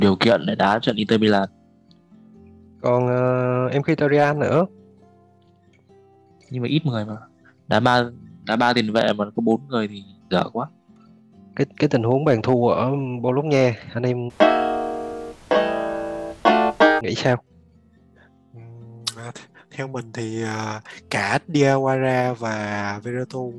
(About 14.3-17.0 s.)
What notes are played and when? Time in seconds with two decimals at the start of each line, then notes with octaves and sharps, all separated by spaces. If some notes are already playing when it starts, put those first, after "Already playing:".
14.40 A#3 D#4 F#4 G#4 E5
15.51 E3 G3 A3 D#5
16.45 A3 B3 D4 F4 F#4
16.80 D#4 G4 G#4 A#4